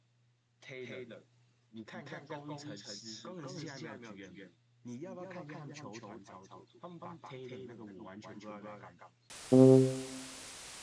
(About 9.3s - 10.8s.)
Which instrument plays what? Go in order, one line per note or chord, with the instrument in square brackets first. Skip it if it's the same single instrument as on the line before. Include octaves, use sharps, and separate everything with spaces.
[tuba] C3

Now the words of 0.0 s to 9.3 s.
？Taylor，你看看工程师，工程师现在没有剧院，你要不要看看球团操作？他们把 Taylor 那个我完全不知道在干